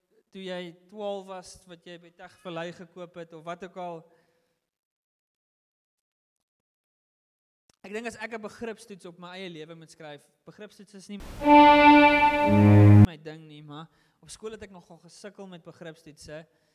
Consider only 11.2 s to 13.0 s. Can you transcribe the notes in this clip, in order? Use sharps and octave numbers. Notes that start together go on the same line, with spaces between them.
D4
G#2